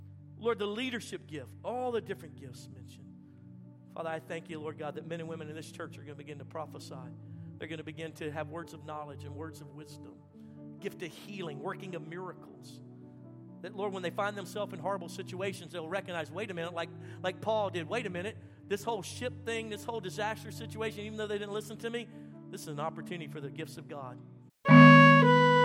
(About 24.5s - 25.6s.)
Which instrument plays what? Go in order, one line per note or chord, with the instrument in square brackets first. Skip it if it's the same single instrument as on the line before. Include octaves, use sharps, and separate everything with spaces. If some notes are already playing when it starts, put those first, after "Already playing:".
[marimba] D#3 G#3 B3 [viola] C#5
[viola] B4